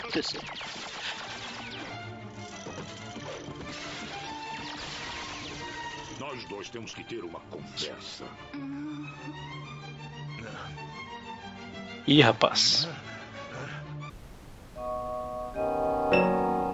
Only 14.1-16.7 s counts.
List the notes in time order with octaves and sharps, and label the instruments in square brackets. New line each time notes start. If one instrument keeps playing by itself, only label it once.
[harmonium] B3 [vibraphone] D#5 C#6
[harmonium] D#3 B3 C#4 [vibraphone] G4 D#5
[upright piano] F#3 E7 [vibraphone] A#3 [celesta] B4 D5